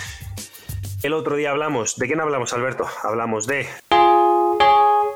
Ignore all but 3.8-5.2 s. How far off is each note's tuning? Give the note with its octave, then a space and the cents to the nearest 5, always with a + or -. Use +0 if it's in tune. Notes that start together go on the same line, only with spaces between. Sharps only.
F4 -5 G#4 +0
G#4 +0 C#5 +0